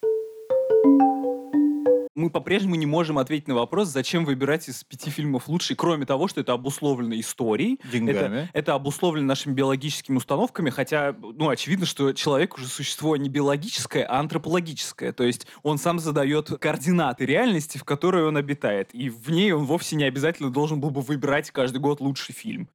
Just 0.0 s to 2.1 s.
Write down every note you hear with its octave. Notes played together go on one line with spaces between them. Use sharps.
A4
C5
A4
C#4
G5
B4
D4
B4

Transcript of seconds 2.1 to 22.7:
Мы по-прежнему не можем ответить на вопрос, зачем выбирать из пяти фильмов лучший, кроме того, что это обусловлено историей. Деньгами. Это, это обусловлено нашими биологическими установками, хотя, ну, очевидно, что человек уже существо не биологическое, а антропологическое. То есть он сам задает координаты реальности, в которой он обитает. И в ней он вовсе не обязательно должен был бы выбирать каждый год лучший фильм.